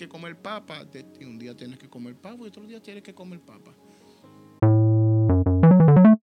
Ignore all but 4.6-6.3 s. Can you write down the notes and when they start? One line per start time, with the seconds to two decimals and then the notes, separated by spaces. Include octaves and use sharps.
4.62 A2
5.29 F#2
5.46 F#2
5.63 E3
5.71 F#3
5.80 E3
5.88 D3
5.96 F#3
6.05 A3